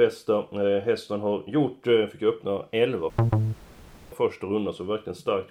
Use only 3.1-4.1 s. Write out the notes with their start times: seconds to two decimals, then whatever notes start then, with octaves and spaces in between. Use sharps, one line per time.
3.18 A#2
3.32 A2